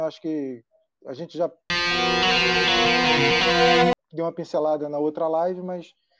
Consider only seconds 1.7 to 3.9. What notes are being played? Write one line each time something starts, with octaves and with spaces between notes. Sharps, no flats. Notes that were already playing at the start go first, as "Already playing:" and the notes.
Already playing: F3
B3 F#4 A#4
F#3
F3
F#3 B3 F4 A#4
F3
D#3
C#3
F3
F#3 B3 F4 B4 F#5
F3